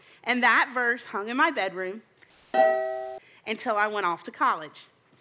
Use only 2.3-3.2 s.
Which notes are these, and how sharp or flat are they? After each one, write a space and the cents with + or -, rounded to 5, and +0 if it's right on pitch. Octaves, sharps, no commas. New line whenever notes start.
G4 -35 E5 -40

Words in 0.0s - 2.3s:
And that verse hung in my bedroom